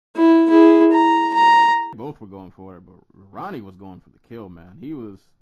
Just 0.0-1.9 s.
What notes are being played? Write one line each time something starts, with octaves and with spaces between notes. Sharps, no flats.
E4
E4 G#4
A#5
A#5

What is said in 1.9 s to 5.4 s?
both were going for it, but Rani was going for the kill, man. He was